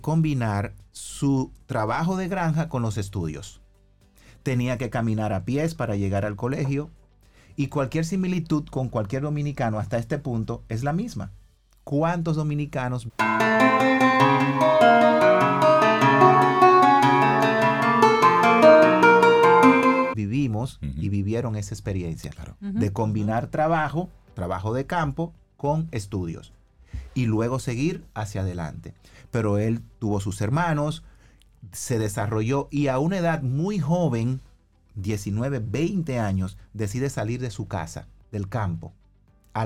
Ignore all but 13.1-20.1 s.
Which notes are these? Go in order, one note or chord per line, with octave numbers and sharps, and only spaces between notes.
A2
A3
C4
C4
C4
C#3
C#3
D#4
A#3
D#4
F#3
C#3
D#4
A3
C#3
F#4
C#4
F#4
C#4
C#3
A3
A3
C#3
A#3
A4
F3
A#3
D#4
F#3
A#4
A#4
F3
C4
C5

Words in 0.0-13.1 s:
combinar su trabajo de granja con los estudios. Tenía que caminar a pies para llegar al colegio y cualquier similitud con cualquier dominicano hasta este punto es la misma. ¿Cuántos dominicanos